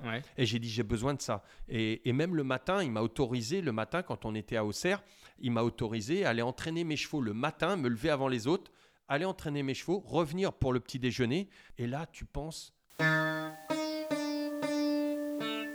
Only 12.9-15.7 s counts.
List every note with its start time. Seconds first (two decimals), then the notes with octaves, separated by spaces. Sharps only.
12.99 D#3
13.70 D#4
14.11 D4
14.62 D4
15.40 A3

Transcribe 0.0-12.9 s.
Ouais. Et j'ai dit, j'ai besoin de ça. Et, et même le matin, il m'a autorisé, le matin, quand on était à Auxerre, il m'a autorisé à aller entraîner mes chevaux le matin, me lever avant les autres, aller entraîner mes chevaux, revenir pour le petit déjeuner. Et là, tu penses